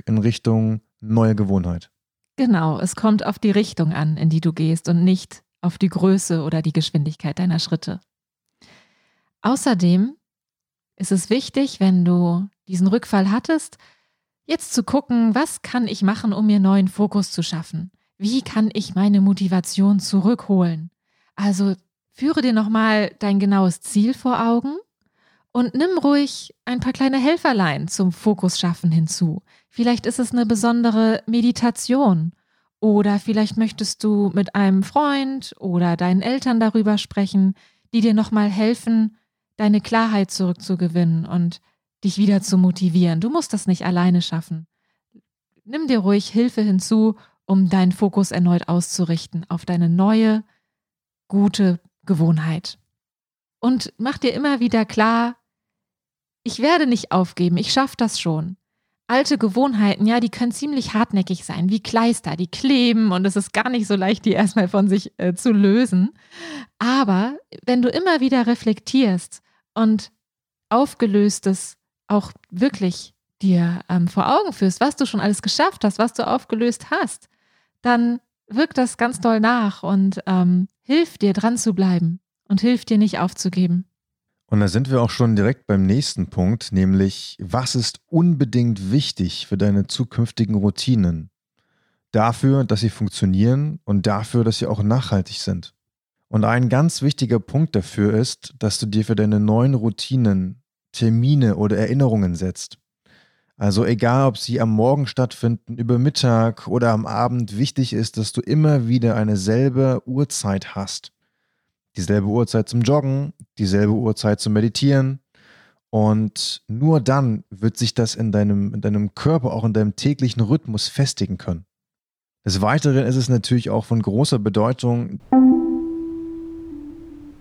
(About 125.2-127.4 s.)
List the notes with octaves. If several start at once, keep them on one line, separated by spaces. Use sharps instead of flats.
C4
E4
D4
E4
D4